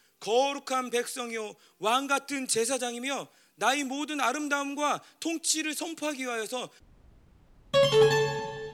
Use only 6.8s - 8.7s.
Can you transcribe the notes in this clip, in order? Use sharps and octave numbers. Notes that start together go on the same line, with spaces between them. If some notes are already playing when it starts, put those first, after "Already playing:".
C#5
C6
A4
G#5
A5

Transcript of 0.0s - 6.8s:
거룩한 백성이요 왕 같은 제사장이며 나의 모든 아름다움과 통치를 선포하기 위하여서